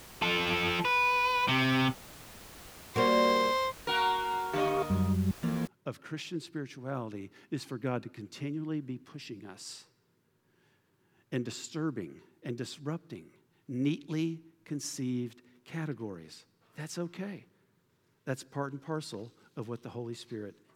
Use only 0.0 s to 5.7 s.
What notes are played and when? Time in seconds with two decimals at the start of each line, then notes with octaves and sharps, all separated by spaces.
0.22 F3 A4
0.85 B4
1.48 C3
2.96 G3 A#3 F#4 C5
3.87 A#3 F#4 A#4
4.53 D3 A#3 G4 D#5 F5 C#6
4.90 F#2 F#3 G3
5.43 F2 E3 A#3